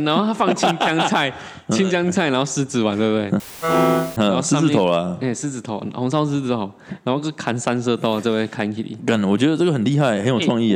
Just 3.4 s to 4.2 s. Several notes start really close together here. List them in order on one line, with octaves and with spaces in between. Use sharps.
E3 F2 B2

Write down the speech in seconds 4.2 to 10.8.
然后狮子头啊，哎，狮子头，红烧狮子头，然后就砍三色豆，这边砍起里。干，我觉得这个很厉害，很有创意。